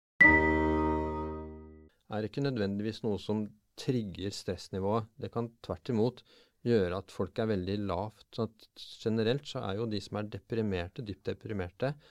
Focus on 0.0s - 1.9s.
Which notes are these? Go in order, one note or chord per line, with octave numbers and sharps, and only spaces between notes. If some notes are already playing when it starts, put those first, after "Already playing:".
D#2 D#4 B6